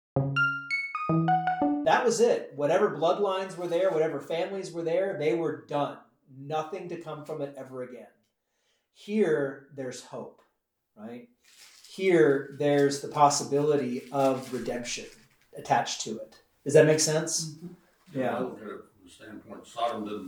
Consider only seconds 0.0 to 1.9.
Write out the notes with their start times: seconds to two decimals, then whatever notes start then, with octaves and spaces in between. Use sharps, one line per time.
0.16 C#3
0.36 F6
0.71 C#7
0.95 D#6
1.09 E3
1.28 F#5
1.47 F#5
1.62 D4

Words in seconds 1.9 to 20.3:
that was it. Whatever bloodlines were there, whatever families were there, they were done. Nothing to come from it ever again. Here, there's hope, right? Here, there's the possibility of redemption attached to it. Does that make sense? Mm-hmm. Yeah. I look at it from the standpoint, Sodom didn't